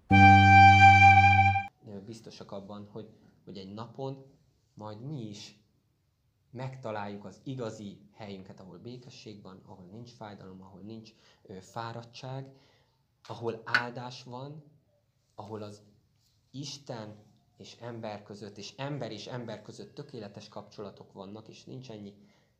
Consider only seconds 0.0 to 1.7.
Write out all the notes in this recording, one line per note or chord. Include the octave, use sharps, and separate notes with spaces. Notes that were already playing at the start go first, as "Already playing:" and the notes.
G2 G5